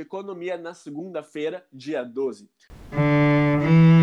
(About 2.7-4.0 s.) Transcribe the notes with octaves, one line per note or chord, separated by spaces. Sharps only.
D3
E3